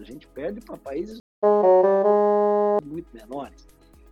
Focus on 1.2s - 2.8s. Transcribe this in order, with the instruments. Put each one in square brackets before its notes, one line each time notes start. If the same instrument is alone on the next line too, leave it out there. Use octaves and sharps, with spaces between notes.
[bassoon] G#3
F#3
G3
G#3